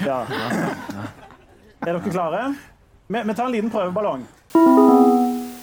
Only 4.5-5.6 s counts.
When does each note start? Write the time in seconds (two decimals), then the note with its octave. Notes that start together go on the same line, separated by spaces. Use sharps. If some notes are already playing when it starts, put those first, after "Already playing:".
4.55 E4
4.66 C4
4.77 G#4
4.88 B3